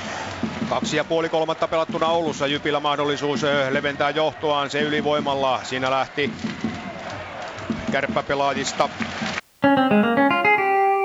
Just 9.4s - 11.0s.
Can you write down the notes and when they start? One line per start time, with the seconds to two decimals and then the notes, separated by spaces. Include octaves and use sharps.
9.64 C#4
9.77 C4
9.91 G#3
10.03 A#3
10.17 C#4
10.31 F4
10.45 G#4
10.58 G4